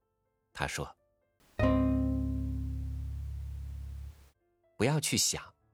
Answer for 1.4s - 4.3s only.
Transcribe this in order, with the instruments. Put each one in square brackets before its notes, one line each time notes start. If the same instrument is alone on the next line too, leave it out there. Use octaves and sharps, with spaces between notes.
[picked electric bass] C#2 G#2 [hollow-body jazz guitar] C4 D#5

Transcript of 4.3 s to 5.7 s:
：“不要去想，